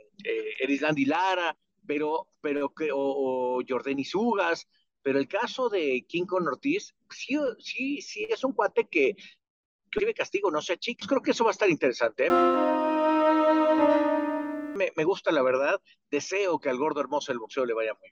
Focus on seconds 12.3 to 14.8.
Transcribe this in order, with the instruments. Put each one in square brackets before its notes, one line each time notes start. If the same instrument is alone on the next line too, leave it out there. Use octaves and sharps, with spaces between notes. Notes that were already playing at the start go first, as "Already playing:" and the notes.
Already playing: [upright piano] C4 [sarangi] F4
[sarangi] D#4
[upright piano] D4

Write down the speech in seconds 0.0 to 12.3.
eh, Lara, pero, pero que, o, o Jordani Sugas, pero el caso de King Con Ortiz, sí, sí, sí, es un cuate que que castigo no sea chicos, creo que eso va a estar interesante, ¿eh?